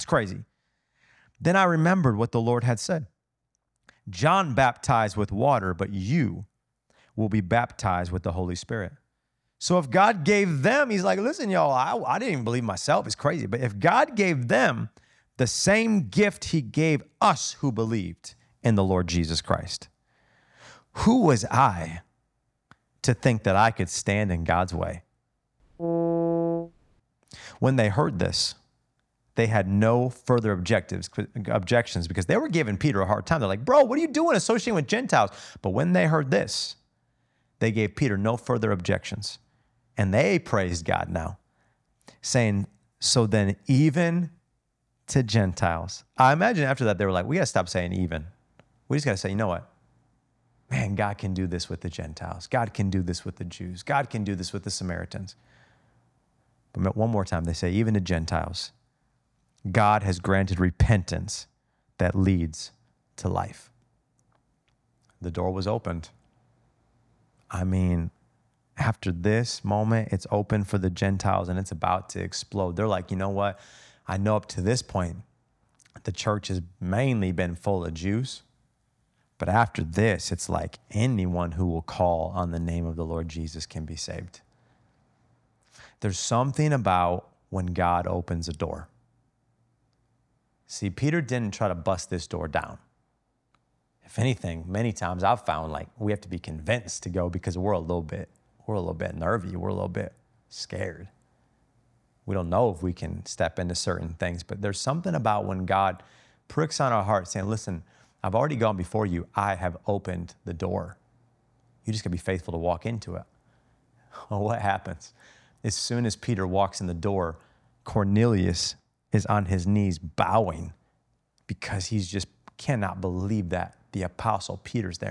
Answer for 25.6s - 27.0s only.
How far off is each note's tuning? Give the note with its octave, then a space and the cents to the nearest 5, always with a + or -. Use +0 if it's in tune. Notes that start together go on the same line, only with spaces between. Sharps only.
E3 +30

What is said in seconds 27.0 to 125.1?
When they heard this, they had no further objectives, objections because they were giving Peter a hard time. They're like, bro, what are you doing associating with Gentiles? But when they heard this, they gave Peter no further objections. And they praised God now, saying, So then, even to Gentiles. I imagine after that, they were like, We got to stop saying even. We just got to say, You know what? Man, God can do this with the Gentiles. God can do this with the Jews. God can do this with the Samaritans. But one more time, they say, Even to Gentiles. God has granted repentance that leads to life. The door was opened. I mean, after this moment, it's open for the Gentiles and it's about to explode. They're like, you know what? I know up to this point, the church has mainly been full of Jews. But after this, it's like anyone who will call on the name of the Lord Jesus can be saved. There's something about when God opens a door. See, Peter didn't try to bust this door down. If anything, many times I've found like we have to be convinced to go because we're a little bit we're a little bit nervy. We're a little bit scared. We don't know if we can step into certain things, but there's something about when God pricks on our heart saying, Listen, I've already gone before you. I have opened the door. You just got to be faithful to walk into it. Well, what happens? As soon as Peter walks in the door, Cornelius is on his knees bowing because he's just cannot believe that the apostle Peter's there.